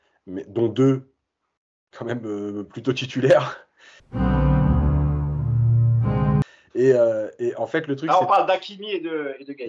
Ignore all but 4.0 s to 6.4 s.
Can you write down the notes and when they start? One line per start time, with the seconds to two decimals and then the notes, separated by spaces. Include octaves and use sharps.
4.12 B1 B2 D3 B3 C4
4.61 D2
5.32 A#2
6.00 C2 G2 D3 G#3 C4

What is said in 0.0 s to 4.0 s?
mais, dont deux, quand même, euh, plutôt titulaires.